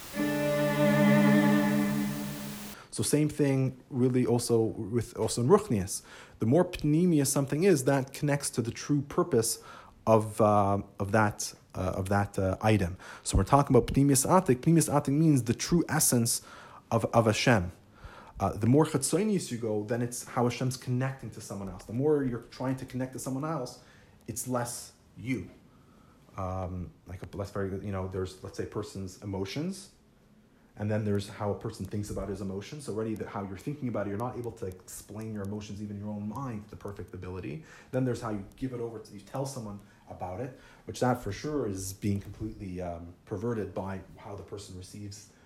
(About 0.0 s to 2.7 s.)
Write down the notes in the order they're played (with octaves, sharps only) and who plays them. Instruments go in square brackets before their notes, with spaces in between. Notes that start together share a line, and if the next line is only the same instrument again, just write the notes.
[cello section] D3 G#3 D4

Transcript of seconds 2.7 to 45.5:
So same thing really also with also in Ruchnias. The more pnimius something is, that connects to the true purpose of, uh, of that, uh, of that uh, item. So we're talking about pnimius atik. Pnimius atik means the true essence of, of Hashem. Uh, the more chatzonius you go, then it's how Hashem's connecting to someone else. The more you're trying to connect to someone else, it's less you. Um, like a less very, you know, there's let's say person's emotions, and then there's how a person thinks about his emotions. So already that how you're thinking about it, you're not able to explain your emotions even in your own mind to the perfect ability. Then there's how you give it over to you tell someone about it, which that for sure is being completely um, perverted by how the person receives